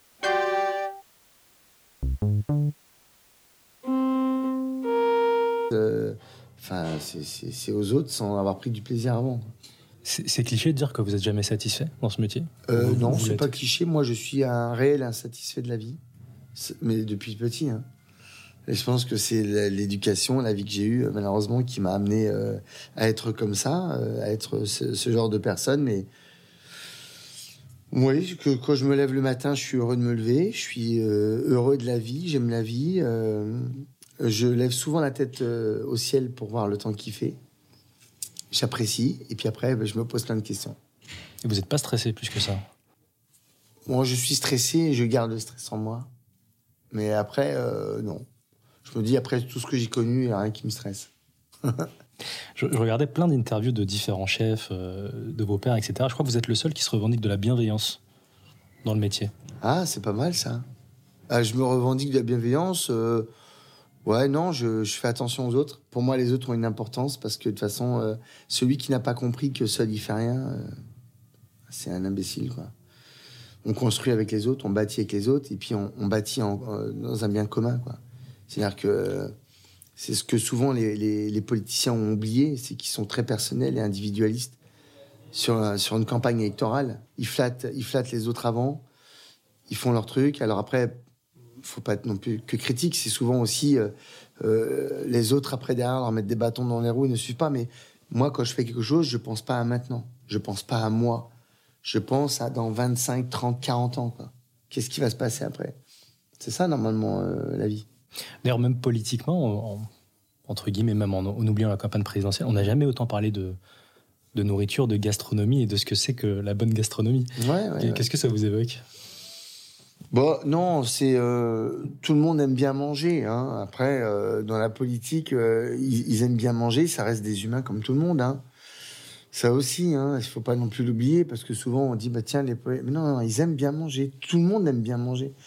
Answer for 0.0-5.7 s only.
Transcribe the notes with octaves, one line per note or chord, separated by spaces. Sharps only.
F#4 G4 D5 G5 C6 G6
C2
G#2
D3
C4
A#4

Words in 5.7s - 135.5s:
Euh, enfin, c'est aux autres sans avoir pris du plaisir avant. C'est cliché de dire que vous êtes jamais satisfait dans ce métier? Euh, Non, c'est pas cliché. Moi, je suis un réel insatisfait de la vie, mais depuis petit. Hein. Et je pense que c'est l'éducation, la vie que j'ai eue, malheureusement, qui m'a amené euh, à être comme ça, euh, à être ce, genre de personne. Mais oui, que quand je me lève le matin, je suis heureux de me lever, je suis euh, heureux de la vie, j'aime la vie. je lève souvent la tête au ciel pour voir le temps qu'il fait. J'apprécie, et puis après, ben, je me pose plein de questions. Et vous n'êtes pas stressé plus que ça? Moi, je suis stressé et je garde le stress en moi. Mais après, non je me dis, après tout ce que j'ai connu, il n'y a rien qui me stresse. je, regardais plein d'interviews de différents chefs, euh, de vos pères, etc. Je crois que vous êtes le seul qui se revendique de la bienveillance dans le métier. Ah, c'est pas mal ça. Ah, je me revendique de la bienveillance. Euh, ouais, non, je, fais attention aux autres. Pour moi, les autres ont une importance parce que de toute façon, euh, celui qui n'a pas compris que seul il fait rien, c'est un imbécile, quoi. On construit avec les autres, on bâtit avec les autres, et puis on, bâtit dans un bien commun, quoi. C'est-à-dire que c'est ce que souvent les, les, les politiciens ont oublié, c'est qu'ils sont très personnels et individualistes sur, sur une campagne électorale. Ils flattent, ils flattent les autres avant, ils font leur truc. Alors après, faut pas être non plus que critique, c'est souvent aussi euh, euh, les autres après derrière leur mettre des bâtons dans les roues, ils ne suivent pas. Mais moi, quand je fais quelque chose, je pense pas à maintenant, je pense pas à moi, je pense à dans 25, 30, 40 ans. Qu'est-ce qui va se passer après? C'est ça normalement euh, la vie. D'ailleurs, même politiquement, entre guillemets, même en, oubliant la campagne présidentielle, on n'a jamais autant parlé de, de nourriture, de gastronomie et de ce que c'est que la bonne gastronomie. Ouais, Qu'est-ce que ça vous évoque? Bon, non, c'est euh, tout le monde aime bien manger. Hein. Après, euh, dans la politique, euh, ils, aiment bien manger. Ça reste des humains comme tout le monde. Hein. Ça aussi, hein, il faut pas non plus l'oublier parce que souvent on dit bah tiens les mais non, non, ils aiment bien manger. Tout le monde aime bien manger.